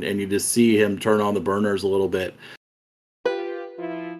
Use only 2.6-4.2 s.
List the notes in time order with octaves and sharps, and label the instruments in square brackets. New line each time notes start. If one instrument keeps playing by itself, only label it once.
[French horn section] F4 G4 [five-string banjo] B4
[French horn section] F3 E4 F4